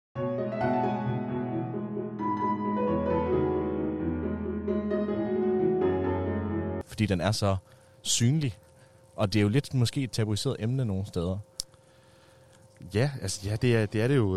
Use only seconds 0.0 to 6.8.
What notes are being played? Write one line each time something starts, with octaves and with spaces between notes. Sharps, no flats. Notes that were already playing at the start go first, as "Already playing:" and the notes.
B2 C#5
G#3 D#5
E5
B2 F#5
A5
G#3 G#5
B2
B2
E3
G#3
G#3
G#2 B5
G#3 B5
G#3
B4
E2 C#5
B4
E2 A4
F#4
D#3 G#4
G#3
D#3
E2
G#3
G#3
G#3
G#3 D#5
G#4
A2
F#4
G#3
F#4
E3 F#4
F#2 G#4
F#2 A4
G#3
E3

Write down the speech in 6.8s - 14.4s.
Fordi den er så synlig. Og det er jo lidt måske et tabuiseret emne nogle steder. Ja, altså, ja det, er, det er det jo.